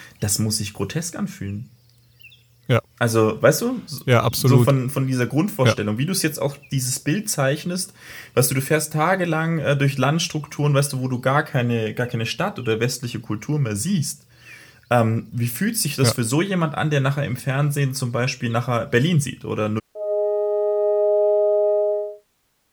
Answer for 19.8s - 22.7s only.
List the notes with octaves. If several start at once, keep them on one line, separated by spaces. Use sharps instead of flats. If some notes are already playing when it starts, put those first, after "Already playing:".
G#4 D#5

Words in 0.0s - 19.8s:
das muss sich grotesk anfühlen. Ja. Also, weißt du? Ja, absolut. So von, von dieser Grundvorstellung, ja. wie du es jetzt auch dieses Bild zeichnest, weißt du, du fährst tagelang äh, durch Landstrukturen, weißt du, wo du gar keine, gar keine Stadt oder westliche Kultur mehr siehst. Ähm, wie fühlt sich das ja. für so jemand an, der nachher im Fernsehen zum Beispiel nachher Berlin sieht oder New